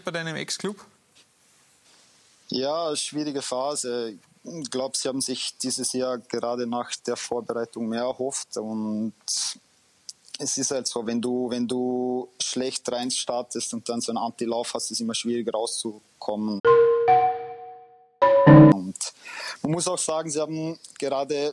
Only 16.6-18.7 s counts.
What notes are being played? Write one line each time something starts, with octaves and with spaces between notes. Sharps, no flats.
A#4 C6
F#5
C#5 B5
D3 E3 G#3 C#4 D#4 D5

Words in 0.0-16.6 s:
bei deinem Ex-Club? Ja, schwierige Phase. Ich glaube, sie haben sich dieses Jahr gerade nach der Vorbereitung mehr erhofft und es ist halt so, wenn du, wenn du schlecht rein startest und dann so einen Antilauf hast, ist es immer schwierig rauszukommen.